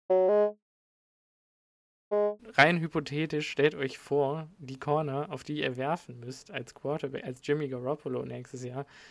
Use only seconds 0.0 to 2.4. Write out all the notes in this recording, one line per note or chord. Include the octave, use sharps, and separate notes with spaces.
F#3
G#3
G#3